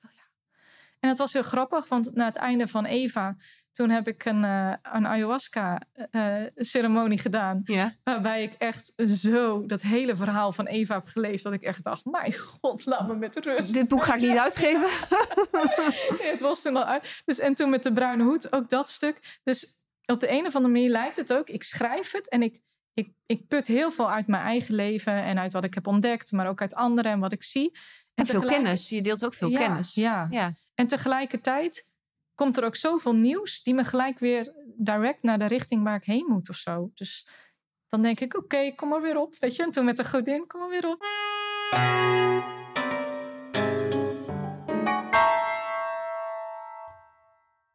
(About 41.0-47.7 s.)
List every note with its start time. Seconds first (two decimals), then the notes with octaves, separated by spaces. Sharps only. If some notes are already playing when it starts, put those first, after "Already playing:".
41.03 G#4
41.72 B2 F#4
42.76 B3 C4 A#4 D5 E5
42.91 A#4
43.54 G#2 C3 G#3 E5 G#5 A5
43.92 C#4
44.28 G2 D3
44.44 G5
44.68 F3 G#3 A3 D4 D#4
44.86 F#5 G#5 C#6 D6 A#6 D7
45.13 E5 A5 A#5 C#6 G6 C7